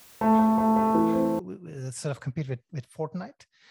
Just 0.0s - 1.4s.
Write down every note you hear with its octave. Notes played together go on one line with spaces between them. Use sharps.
A3
A3
A3
A3
E3
C4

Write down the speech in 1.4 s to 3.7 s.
sort of compete with with Fortnite.